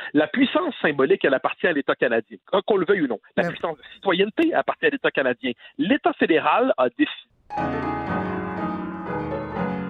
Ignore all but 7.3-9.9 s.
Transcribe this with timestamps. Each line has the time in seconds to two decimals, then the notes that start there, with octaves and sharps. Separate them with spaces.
7.50 G#5
7.57 E2 C#3 G#3 D#5 F#5
7.72 A4
7.82 E4 G#4
8.06 G#1 F#2 E3 G#3 D#4 F#4
8.25 F#4
8.32 E4
8.56 F#2 E3 A3 D#4
8.81 E4
9.06 E1 D#2 D#3 G#4 B4
9.31 A4 C#5
9.52 A4
9.55 F#2 C#3 F#3 A3 G#4 B4